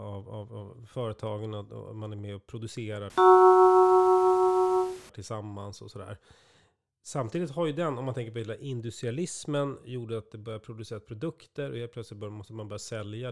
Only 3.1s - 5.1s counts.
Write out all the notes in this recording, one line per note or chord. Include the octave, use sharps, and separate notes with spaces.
F#4 F#5 A#5 C#6 E6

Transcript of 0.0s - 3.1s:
av, av, av företagen och man är med och producerar